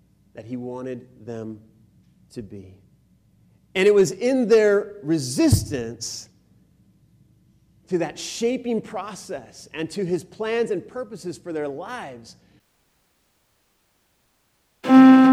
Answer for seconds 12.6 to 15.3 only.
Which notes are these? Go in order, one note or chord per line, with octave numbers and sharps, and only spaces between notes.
C4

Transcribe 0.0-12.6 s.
that he wanted them to be. And it was in their resistance to that shaping process and to his plans and purposes for their lives